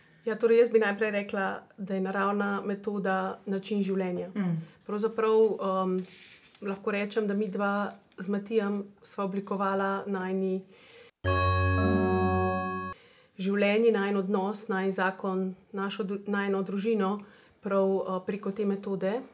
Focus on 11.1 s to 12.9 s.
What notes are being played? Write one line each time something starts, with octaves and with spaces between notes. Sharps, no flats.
F#2 F#4 C#5 C#6 G#6 G7
F#3 G3 A3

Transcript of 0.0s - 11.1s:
Ja, torej jaz bi najprej rekla, da je naravna metoda način življenja. Mm. Pravzaprav um, lahko rečem, da mi dva z Matijem sva oblikovala najni